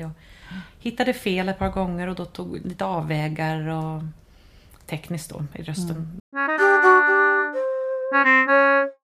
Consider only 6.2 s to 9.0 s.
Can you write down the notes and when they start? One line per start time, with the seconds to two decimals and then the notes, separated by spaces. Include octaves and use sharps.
6.35 C#4
6.48 D#4
6.58 D4 G4
6.82 F#4
7.06 G4
7.53 C5
8.13 C#4
8.24 C4
8.48 C#4 C#5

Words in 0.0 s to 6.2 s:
Och hittade fel ett par gånger och då tog lite avvägar och tekniskt då i rösten.